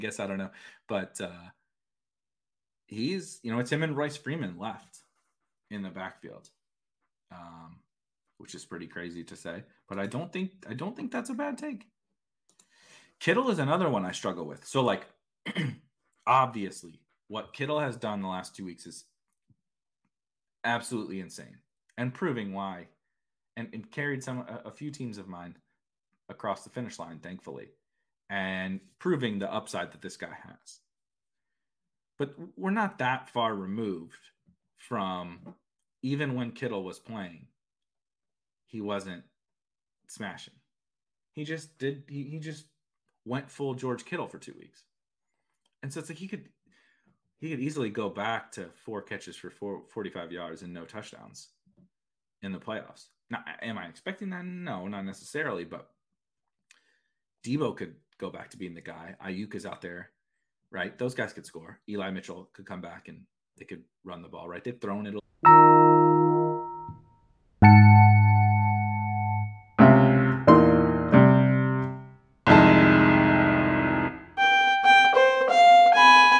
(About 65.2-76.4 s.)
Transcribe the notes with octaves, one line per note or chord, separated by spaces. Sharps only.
D#3 F4 A#5 E6
G#2 F#5 A5 C#7
C#2 C3 E5
E2 A#2 D#4 C6
C3 G3
C2 F2 D#3 G#3 A5
G5
G5
C5
F5
G#5 B5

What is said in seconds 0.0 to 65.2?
guess I don't know, but uh, he's you know it's him and Royce Freeman left in the backfield, um, which is pretty crazy to say. But I don't think I don't think that's a bad take. Kittle is another one I struggle with. So like obviously what Kittle has done the last two weeks is absolutely insane and proving why and, and carried some a, a, few teams of mine across the finish line thankfully and proving the upside that this guy has but we're not that far removed from even when Kittle was playing he wasn't smashing he just did he, he just went full George Kittle for two weeks and so it's like he could he could easily go back to four catches for four, 45 yards and no touchdowns in the playoffs. Now, am I expecting that? No, not necessarily, but Deebo could go back to being the guy. Aiyuk is out there, right? Those guys could score. Eli Mitchell could come back and they could run the ball, right? They've thrown it a